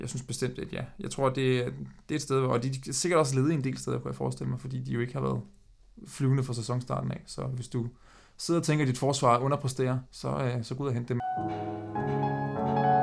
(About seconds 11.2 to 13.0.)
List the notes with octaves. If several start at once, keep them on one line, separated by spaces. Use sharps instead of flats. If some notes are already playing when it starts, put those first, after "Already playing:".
Already playing: F#5
G#2 E3 G#3
D2 C#3 G#3 G#5
G#5
F#2 C#3 F#3 A3
G#5
F#5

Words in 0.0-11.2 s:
jeg synes bestemt, at ja. Jeg tror, det, det er et sted, og de er sikkert også ledige en del steder, kunne jeg forestille mig, fordi de jo ikke har været flyvende fra sæsonstarten af. Så hvis du sidder og tænker, at dit forsvar underpresterer, så, øh, så gå ud og hente dem